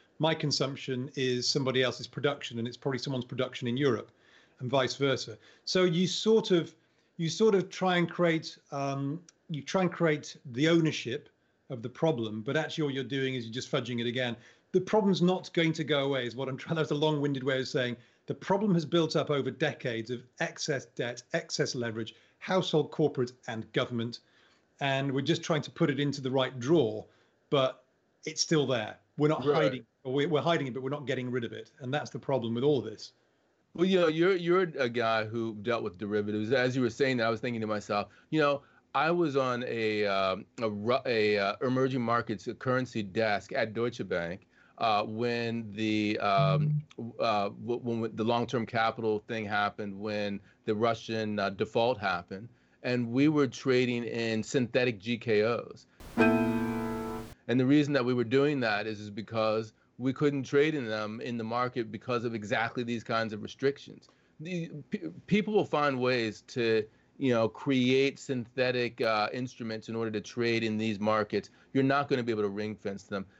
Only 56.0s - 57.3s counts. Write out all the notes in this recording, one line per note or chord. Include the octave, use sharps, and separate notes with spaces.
A#2 B3 E4 A4 G6 D#7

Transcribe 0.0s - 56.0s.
my consumption is somebody else's production, and it's probably someone's production in Europe, and vice versa. So you sort of you sort of try and create um, you try and create the ownership of the problem, but actually all you're doing is you're just fudging it again. The problem's not going to go away, is what I'm trying. That's a long-winded way of saying the problem has built up over decades of excess debt, excess leverage, household, corporate, and government, and we're just trying to put it into the right drawer, but it's still there. We're not right. hiding, we're hiding it, but we're not getting rid of it, and that's the problem with all this. Well, you know, you're you're a guy who dealt with derivatives. As you were saying that, I was thinking to myself, you know, I was on a um, a, a uh, emerging markets currency desk at Deutsche Bank uh, when the um, uh, when the long-term capital thing happened, when the Russian uh, default happened, and we were trading in synthetic GKOs.